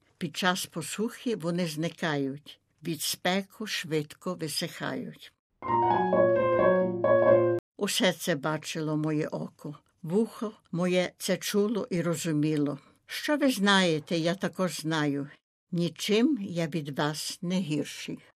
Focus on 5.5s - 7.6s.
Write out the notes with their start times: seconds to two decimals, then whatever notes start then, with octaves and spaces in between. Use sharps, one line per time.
5.62 C6
5.68 A#2 A#5
5.82 F#5
5.90 F#3 G#5
6.13 A#2 C#5
6.36 A#2 C5
6.52 C5
6.59 F#3 C#5
6.81 A#2
7.04 A#2 C#5
7.22 C#5
7.27 A#2 C5